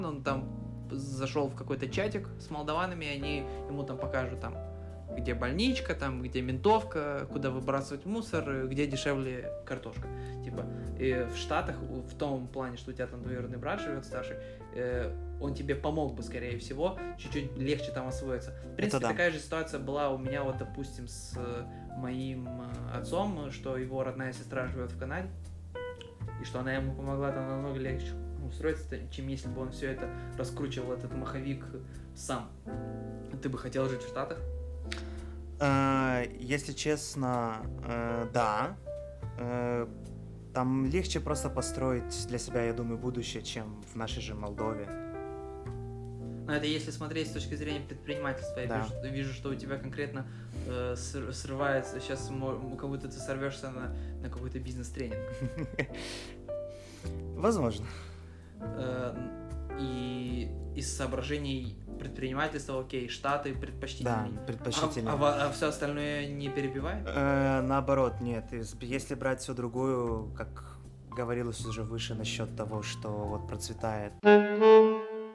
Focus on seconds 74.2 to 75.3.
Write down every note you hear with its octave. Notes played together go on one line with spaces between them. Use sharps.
G#3
A3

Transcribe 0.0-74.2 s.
он там зашел в какой-то чатик с молдаванами, и они ему там покажут там, где больничка, там, где ментовка, куда выбрасывать мусор, где дешевле картошка. Типа, и в Штатах, в том плане, что у тебя там двоюродный брат живет старший, э, он тебе помог бы, скорее всего, чуть-чуть легче там освоиться. В принципе, да. такая же ситуация была у меня, вот, допустим, с э, моим э, отцом, что его родная сестра живет в Канаде, и что она ему помогла там намного легче устроиться, чем если бы он все это раскручивал, этот маховик сам. Ты бы хотел жить в Штатах? Э, если честно, э, да. Там легче просто построить для себя, я думаю, будущее, чем в нашей же Молдове. Но это если смотреть с точки зрения предпринимательства. Я Да. вижу, вижу, что у тебя конкретно э, ср- срывается, сейчас как будто ты сорвешься на, на какой-то бизнес-тренинг. Возможно. Э, и из соображений предпринимательства, окей, Штаты Да, предпочтительнее. предпочтительно. А, все остальное не перебивает? Э, наоборот, нет. Если брать всю другую, как говорилось уже выше насчет того, что вот процветает